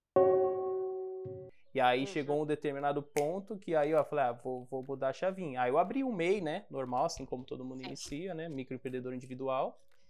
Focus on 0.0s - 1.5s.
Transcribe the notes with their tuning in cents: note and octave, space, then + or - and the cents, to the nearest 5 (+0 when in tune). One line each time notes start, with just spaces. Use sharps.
F#4 +30 C#5 -20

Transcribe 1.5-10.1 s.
E aí Uhum. chegou um determinado ponto que aí eu falei, ah, vou, vou mudar a chavinha. Aí eu abri um MEI, né? Normal, assim como todo mundo inicia, né? Microempreendedor individual.